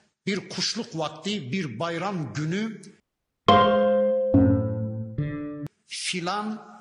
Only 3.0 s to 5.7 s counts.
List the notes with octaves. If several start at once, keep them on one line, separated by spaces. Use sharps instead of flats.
G#3 C5 F5 C6
F#2 A2
D3